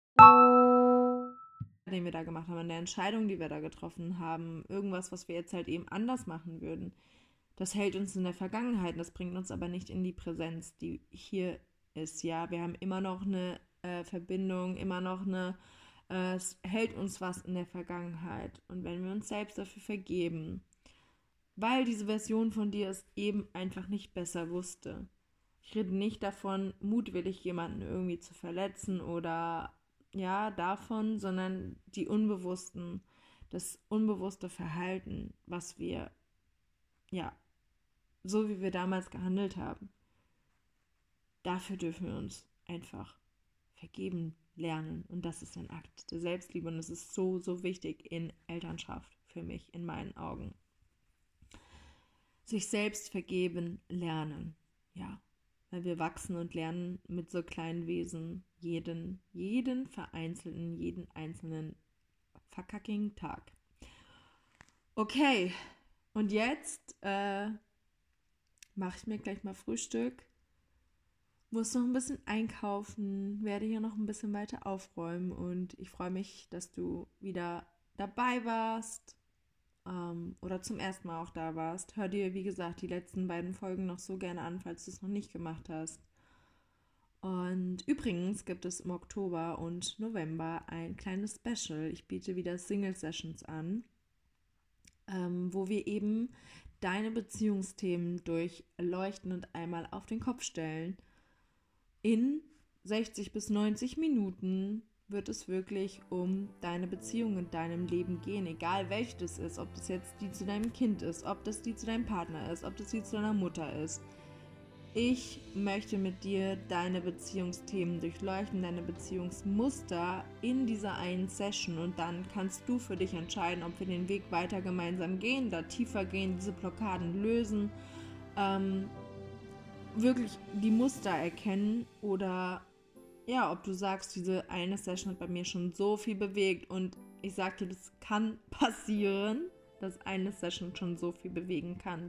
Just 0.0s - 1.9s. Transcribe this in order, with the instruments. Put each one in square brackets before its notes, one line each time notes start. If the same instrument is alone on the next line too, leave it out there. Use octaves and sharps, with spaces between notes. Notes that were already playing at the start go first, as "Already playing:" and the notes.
[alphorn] B3 [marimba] A5 C#6 [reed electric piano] E6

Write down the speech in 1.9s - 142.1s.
den wir da gemacht haben, an der Entscheidung, die wir da getroffen haben, irgendwas, was wir jetzt halt eben anders machen würden, das hält uns in der Vergangenheit, das bringt uns aber nicht in die Präsenz, die hier ist. Ja, wir haben immer noch eine äh, Verbindung, immer noch eine, äh, es hält uns was in der Vergangenheit. Und wenn wir uns selbst dafür vergeben, weil diese Version von dir es eben einfach nicht besser wusste. Ich rede nicht davon, mutwillig jemanden irgendwie zu verletzen oder ja, davon, sondern die unbewussten, das unbewusste Verhalten, was wir, ja, so wie wir damals gehandelt haben. Dafür dürfen wir uns einfach vergeben lernen. Und das ist ein Akt der Selbstliebe. Und es ist so, so wichtig in Elternschaft für mich, in meinen Augen sich selbst vergeben lernen. Ja, weil wir wachsen und lernen mit so kleinen Wesen jeden, jeden vereinzelten, jeden einzelnen verkacking Tag. Okay, und jetzt äh, mache ich mir gleich mal Frühstück. Muss noch ein bisschen einkaufen, werde hier noch ein bisschen weiter aufräumen und ich freue mich, dass du wieder dabei warst ähm, oder zum ersten Mal auch da warst, hör dir, wie gesagt, die letzten beiden Folgen noch so gerne an, falls du es noch nicht gemacht hast. Und übrigens gibt es im Oktober und November ein kleines Special. Ich biete wieder Single Sessions an, ähm, wo wir eben deine Beziehungsthemen durchleuchten und einmal auf den Kopf stellen. In 60 bis 90 Minuten wird es wirklich um deine Beziehung in deinem Leben gehen, egal welche das ist, ob das jetzt die zu deinem Kind ist, ob das die zu deinem Partner ist, ob das die zu deiner Mutter ist. Ich möchte mit dir deine Beziehungsthemen durchleuchten, deine Beziehungsmuster in dieser einen Session und dann kannst du für dich entscheiden, ob wir den Weg weiter gemeinsam gehen, da tiefer gehen, diese Blockaden lösen, ähm, wirklich die Muster erkennen oder ja, ob du sagst, diese eine Session hat bei mir schon so viel bewegt und ich sagte, das kann passieren, dass eine Session schon so viel bewegen kann.